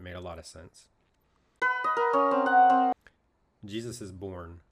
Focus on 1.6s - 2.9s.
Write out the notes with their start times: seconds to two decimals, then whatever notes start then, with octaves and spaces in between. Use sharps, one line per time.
1.62 B4
1.84 D#5
1.97 A#4
2.13 C#4
2.31 C4
2.46 F#5
2.70 C4